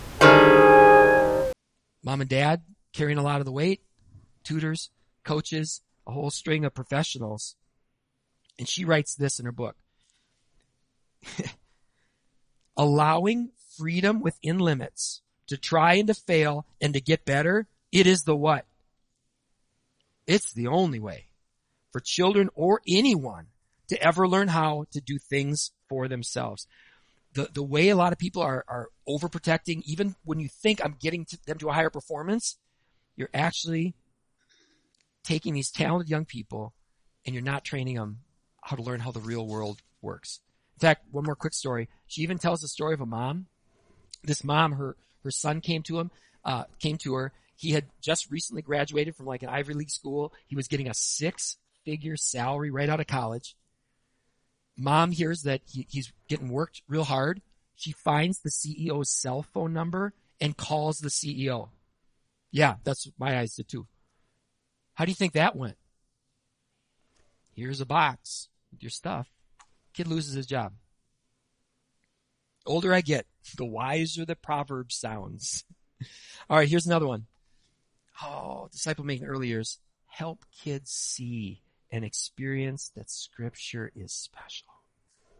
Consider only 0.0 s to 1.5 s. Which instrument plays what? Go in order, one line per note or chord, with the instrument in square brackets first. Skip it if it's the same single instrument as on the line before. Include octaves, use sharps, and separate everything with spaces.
[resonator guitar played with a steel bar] D3 D#3 G3 [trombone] G#4 [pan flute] C5 [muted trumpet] G#5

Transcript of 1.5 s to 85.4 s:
Mom and dad carrying a lot of the weight, tutors, coaches, a whole string of professionals. And she writes this in her book. Allowing freedom within limits to try and to fail and to get better, it is the what? It's the only way for children or anyone to ever learn how to do things for themselves. The, the way a lot of people are, are overprotecting, even when you think I'm getting to them to a higher performance, you're actually taking these talented young people and you're not training them how to learn how the real world works. In fact, one more quick story. She even tells the story of a mom. This mom, her, her son came to him, uh, came to her. He had just recently graduated from like an Ivy League school. He was getting a six figure salary right out of college. Mom hears that he, he's getting worked real hard. She finds the CEO's cell phone number and calls the CEO. Yeah, that's what my eyes did too. How do you think that went? Here's a box your stuff. Kid loses his job. older I get, the wiser the proverb sounds. All right, here's another one. Oh, disciple making early years. Help kids see and experience that scripture is special.